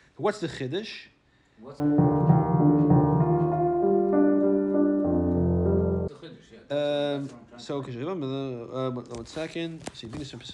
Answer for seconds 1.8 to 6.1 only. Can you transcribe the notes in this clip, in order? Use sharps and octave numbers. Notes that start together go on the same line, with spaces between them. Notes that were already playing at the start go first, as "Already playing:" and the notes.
Already playing: D3
D#2
D#2
D3
D#2
F4
F4
G3
D4
G3
D4
F2
F1
G3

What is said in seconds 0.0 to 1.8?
What's the chiddush? What's